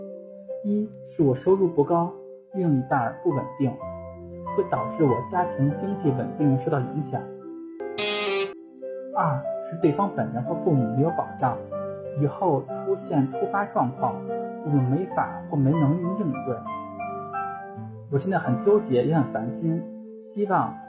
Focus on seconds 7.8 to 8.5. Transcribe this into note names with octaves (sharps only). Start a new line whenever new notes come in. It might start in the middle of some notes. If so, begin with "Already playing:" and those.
Already playing: F4 G4 G#4 C5
G#3
G3